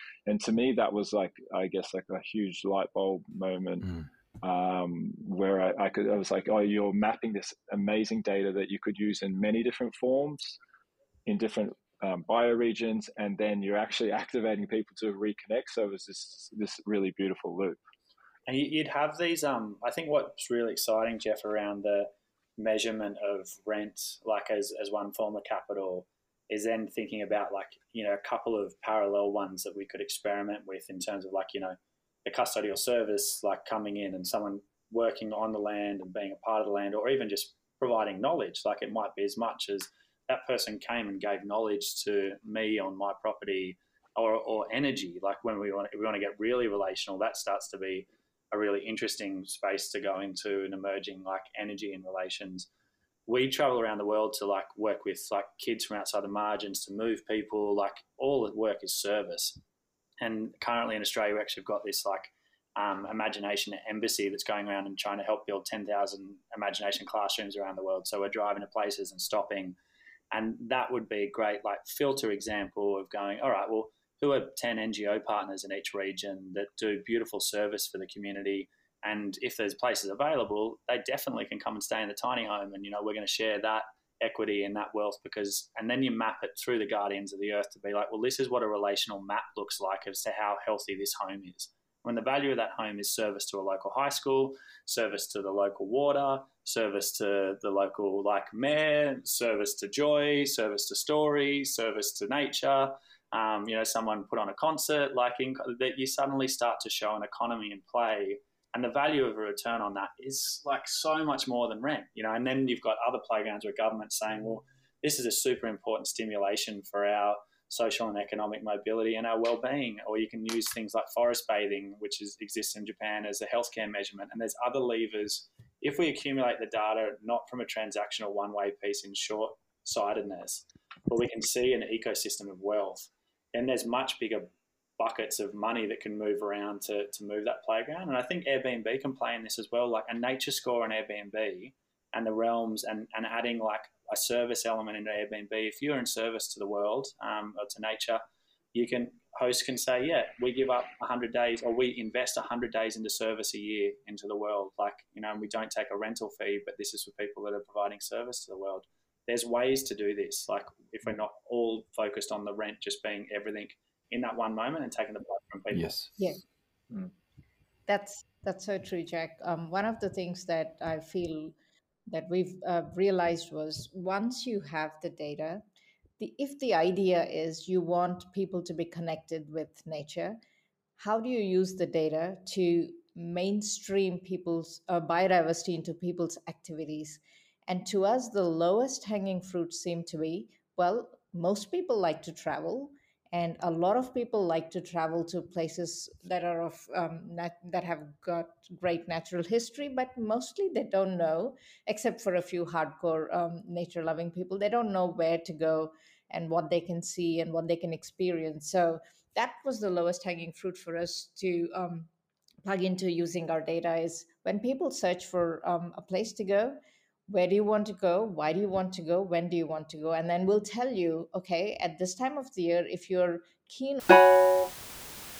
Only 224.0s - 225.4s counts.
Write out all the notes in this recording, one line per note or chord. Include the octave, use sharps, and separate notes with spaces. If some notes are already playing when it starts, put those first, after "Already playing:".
F#4 C#5 G#5 B5